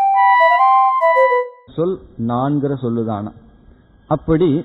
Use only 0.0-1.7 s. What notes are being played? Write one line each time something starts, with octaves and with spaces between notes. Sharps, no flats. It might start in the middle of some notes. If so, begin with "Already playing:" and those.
Already playing: G5
B5
E5
F5
G5 C6
E5 B5
C5
B4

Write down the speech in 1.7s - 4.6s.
சொல் நான்கிற சொல்லுதானா? அப்படி